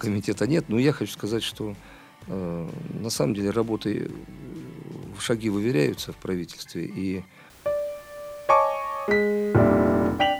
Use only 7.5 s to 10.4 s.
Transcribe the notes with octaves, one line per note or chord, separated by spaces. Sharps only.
D5
C#5 D#5 G#5 A5 C#6 D6
G#3 B6
F1 A#2 G3 D4 E4
D4 G5 B6 F7 F#7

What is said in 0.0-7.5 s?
комитета нет, но я хочу сказать, что э, на самом деле работы, э, шаги выверяются в правительстве, и